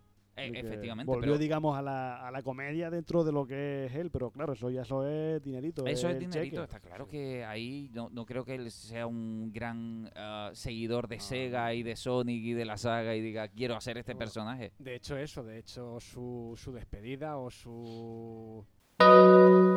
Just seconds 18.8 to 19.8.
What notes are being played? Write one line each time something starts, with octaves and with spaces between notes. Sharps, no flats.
F#3 B4 D#5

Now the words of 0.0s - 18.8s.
Eh, efectivamente, Volvió, pero digamos, a la, a la comedia dentro de lo que es él, pero claro, eso ya eso es dinerito. eso es dinerito. cheque. Está claro que ahí no, no creo que él sea un gran ah, seguidor de No. Sega y de Sonic y de la saga y diga, quiero hacer este No. personaje. De hecho, eso, de hecho, su, su despedida o su.